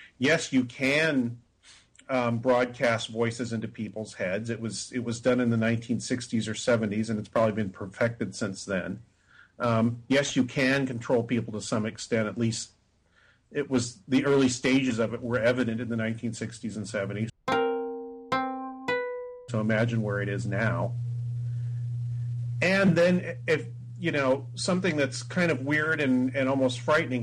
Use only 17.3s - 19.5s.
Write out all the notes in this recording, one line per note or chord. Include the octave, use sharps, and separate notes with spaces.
C4 A#4
C4
B4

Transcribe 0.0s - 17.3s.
Yes, you can um, broadcast voices into people's heads. It was it was done in the 1960s or 70s, and it's probably been perfected since then. Um, yes, you can control people to some extent. At least it was the early stages of it were evident in the 1960s and 70s.